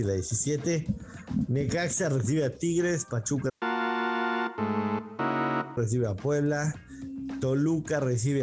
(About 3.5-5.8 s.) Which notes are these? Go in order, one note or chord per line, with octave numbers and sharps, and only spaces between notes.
A#3 F4 F#4 A5
G#2 A3
C#3 A#3 D#4 E4 F#4